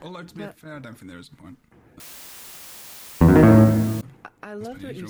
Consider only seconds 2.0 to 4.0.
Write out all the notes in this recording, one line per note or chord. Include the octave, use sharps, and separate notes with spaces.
E2
F#2
D#3
A2